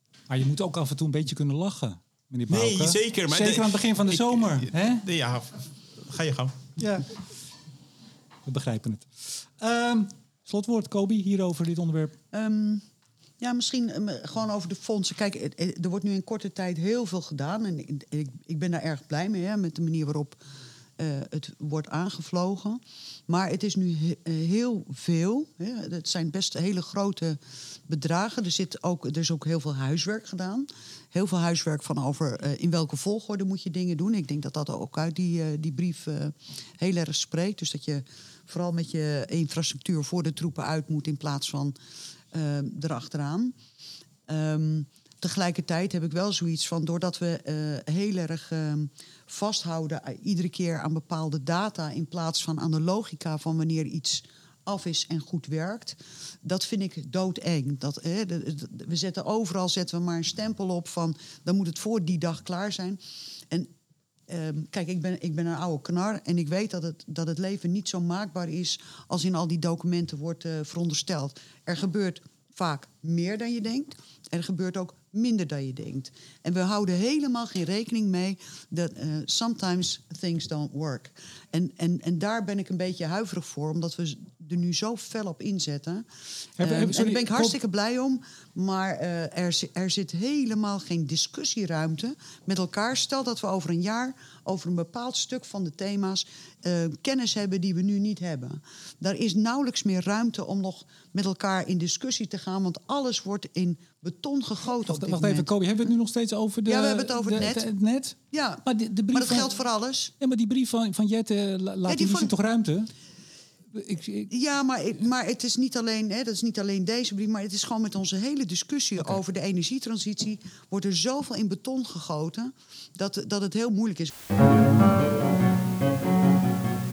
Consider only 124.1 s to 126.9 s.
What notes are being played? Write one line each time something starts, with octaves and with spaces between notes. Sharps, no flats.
G2
A2 C#3
B2
A2
G2 G3
D3
C#3 F#3
B2
C#3
D3 F#3
C#3
B2
B2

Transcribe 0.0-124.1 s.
Maar je moet ook af en toe een beetje kunnen lachen, meneer Bouke. Nee, zeker. Maar zeker de, aan het begin van de ik, zomer. hè? De, ja, ga je gang. Ja, we begrijpen het. Um, slotwoord, Kobi, hier over dit onderwerp. Um, ja, misschien um, gewoon over de fondsen. Kijk, er wordt nu in korte tijd heel veel gedaan. En ik, ik, ben daar erg blij mee, hè, met de manier waarop uh, het wordt aangevlogen. Maar het is nu he heel veel. Hè. Het zijn best hele grote bedragen. Er, zit ook, er is ook heel veel huiswerk gedaan. Heel veel huiswerk van over in welke volgorde moet je dingen doen. Ik denk dat dat ook uit die, die brief heel erg spreekt. Dus dat je vooral met je infrastructuur voor de troepen uit moet in plaats van erachteraan. Um, tegelijkertijd heb ik wel zoiets van, doordat we uh, heel erg uh, vasthouden uh, iedere keer aan bepaalde data in plaats van aan de logica van wanneer iets af is en goed werkt, dat vind ik doodeng. Dat, we zetten overal zetten we maar een stempel op van dan moet het voor die dag klaar zijn. En um, kijk, ik ben, ik ben een oude knar en ik weet dat het, dat het leven niet zo maakbaar is als in al die documenten wordt uh, verondersteld. Er gebeurt vaak meer dan je denkt. Er gebeurt ook minder dan je denkt. En we houden helemaal geen rekening mee dat uh, sometimes things don't work. En, en, en daar ben ik een beetje huiverig voor, omdat we er nu zo fel op inzetten. Hebben, en daar ben ik hartstikke blij om. Maar uh, er, er zit helemaal geen discussieruimte met elkaar. Stel dat we over een jaar over een bepaald stuk van de thema's uh, kennis hebben die we nu niet hebben. Daar is nauwelijks meer ruimte om nog met elkaar in discussie te gaan, want alles wordt in beton gegoten. Wacht, wacht even, Kobi, hebben we het nu nog steeds over de. Ja, we hebben het over de, het net. Het net? Ja, maar, de, de brief maar dat van, geldt voor alles. Ja, maar die brief van, van Jette laat ja, die toch ruimte? Ik, ik... Ja, maar, maar het is niet alleen, hè, dat is niet alleen deze brief, maar het is gewoon met onze hele discussie okay. over de energietransitie. Wordt er zoveel in beton gegoten dat, dat het heel moeilijk is.